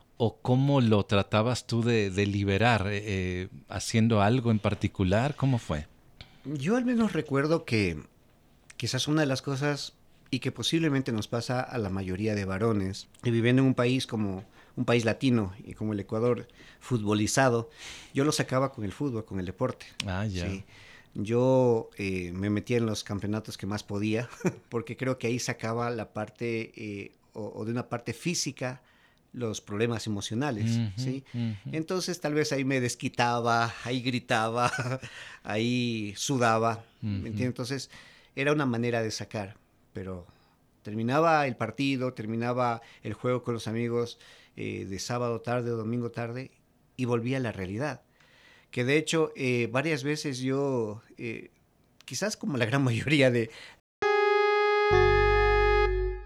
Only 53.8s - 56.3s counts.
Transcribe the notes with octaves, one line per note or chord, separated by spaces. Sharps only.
G4 G#4
G1 F#4 A6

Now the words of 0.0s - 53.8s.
¿O cómo lo tratabas tú de, liberar? Eh, eh, ¿Haciendo algo en particular? ¿Cómo fue? Yo al menos recuerdo que quizás una de las cosas y que posiblemente nos pasa a la mayoría de varones que viven en un país como un país latino y como el Ecuador futbolizado, yo lo sacaba con el fútbol, con el deporte. Ah, ya. Yo eh, me metía en los campeonatos que más podía, porque creo que ahí sacaba la parte, eh, o, de una parte física, los problemas emocionales, ¿sí? Entonces tal vez ahí me desquitaba, ahí gritaba, ahí sudaba, ¿me entiendes? Entonces era una manera de sacar, pero terminaba el partido, terminaba el juego con los amigos eh, de sábado tarde o domingo tarde y volvía a la realidad que de hecho eh, varias veces yo, eh, quizás como la gran mayoría de,